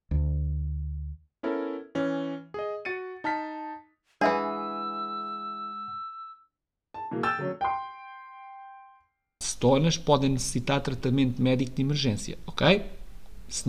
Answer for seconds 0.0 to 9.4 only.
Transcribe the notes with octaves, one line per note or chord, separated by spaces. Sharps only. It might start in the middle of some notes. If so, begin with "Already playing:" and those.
D2
B3 C#4 E4 A4 A#4
E3 C#4
G#4 D#5
F#4 A6 C#7 D#7
D#4 A5 F6 B6
E3 G#3 D4 G#4 E5 F#5 E6
A5
B2 E3 A#3 G#4
G5 E6 F6 G6 A6 E7
D3 F#3 A3 C#4
G5 C6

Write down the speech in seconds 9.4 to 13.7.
cetonas podem necessitar tratamento médico de emergência, ok? Se